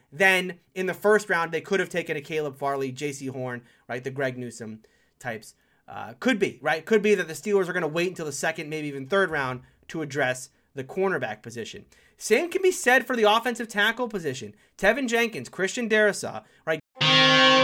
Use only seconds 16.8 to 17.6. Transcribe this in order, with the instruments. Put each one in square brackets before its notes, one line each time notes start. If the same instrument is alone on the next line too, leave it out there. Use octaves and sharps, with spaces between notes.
[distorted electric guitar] D#3 [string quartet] C4